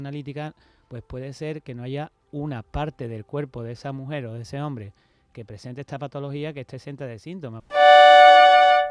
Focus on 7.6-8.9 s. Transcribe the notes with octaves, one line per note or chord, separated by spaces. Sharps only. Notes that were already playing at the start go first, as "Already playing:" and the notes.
D5 F#5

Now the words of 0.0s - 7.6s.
analítica, pues puede ser que no haya una parte del cuerpo de esa mujer o de ese hombre que presente esta patología que esté exenta de síntomas.